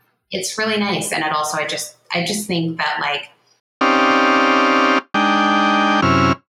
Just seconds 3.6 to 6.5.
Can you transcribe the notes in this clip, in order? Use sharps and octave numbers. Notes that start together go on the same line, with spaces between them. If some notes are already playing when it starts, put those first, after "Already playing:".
C4 C#4 D#4 G4 D5 F5
G#3 D4 D#4 G5
F#2 C3 C#4 E4 F6